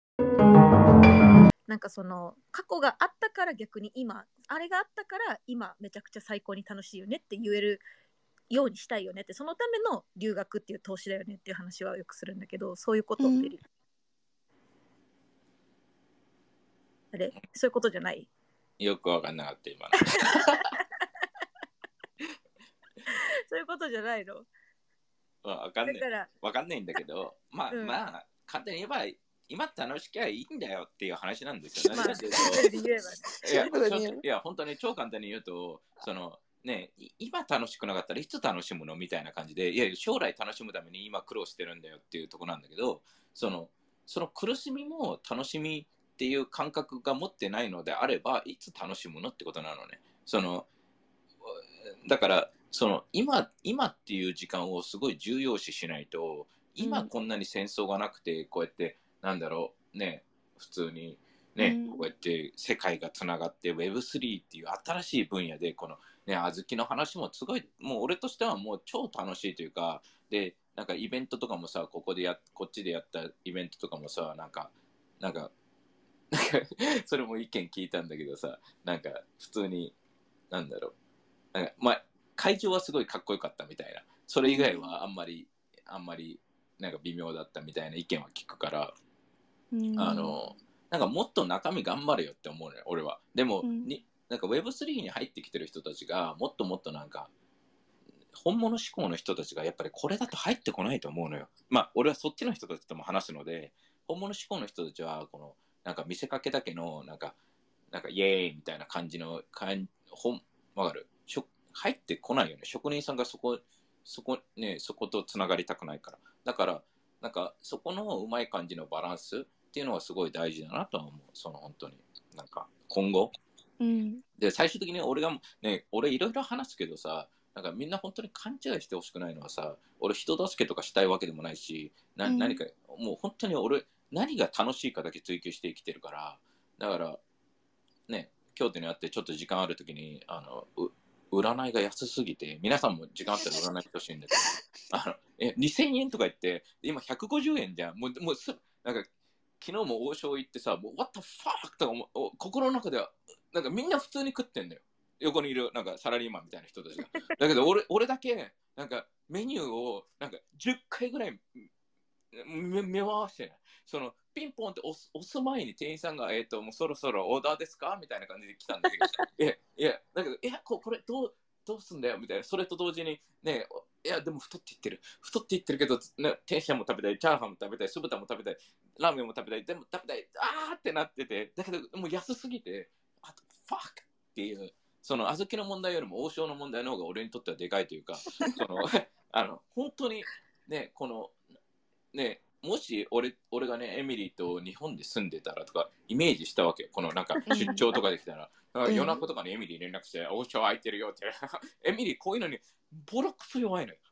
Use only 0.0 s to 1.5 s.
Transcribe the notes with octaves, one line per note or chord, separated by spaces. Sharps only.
B3
G#3
D#3
A1
F1
D7
G#2
F2